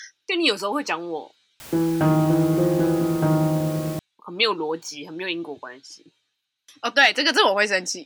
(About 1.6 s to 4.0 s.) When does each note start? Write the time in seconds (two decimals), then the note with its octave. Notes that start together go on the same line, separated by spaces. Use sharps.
1.73 E3
2.01 D#3
2.30 E3
2.57 F3
2.79 E3
3.01 E3
3.22 D#3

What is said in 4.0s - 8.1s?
很没有逻辑，很没有因果关系。哦，对，这个这个我会生气。